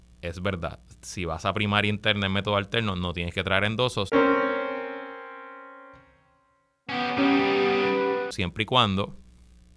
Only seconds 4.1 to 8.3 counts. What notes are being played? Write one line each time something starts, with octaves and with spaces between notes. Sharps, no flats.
C4 C#4 A#4
B3 C#4 G4
G3 B3 C#4 D#4 G4
B4